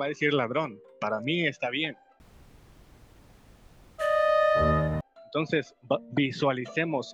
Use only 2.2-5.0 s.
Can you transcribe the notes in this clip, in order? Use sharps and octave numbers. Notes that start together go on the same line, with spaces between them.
D5 D#5
D#2